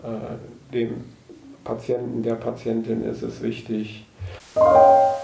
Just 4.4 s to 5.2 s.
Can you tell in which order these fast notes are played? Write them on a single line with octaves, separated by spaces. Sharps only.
D#5 C6 F5 C#5 G5